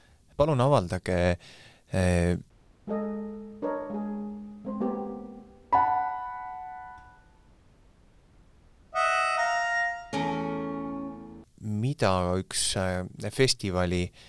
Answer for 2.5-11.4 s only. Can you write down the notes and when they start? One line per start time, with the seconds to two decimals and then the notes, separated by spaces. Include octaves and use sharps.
2.87 G#3 G#4 A4 D#5
3.62 D4 A#4 B4 C#5 D#5
3.90 G#3 G#4
4.65 G#3 C4 C5
4.80 A#3 B3 G4
5.73 F#5 A5 B5
8.95 D#5 E5 F#5
9.38 F5 A#5
10.13 E2 A3 C#4 A#4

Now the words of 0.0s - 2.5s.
Palun avaldage, äh,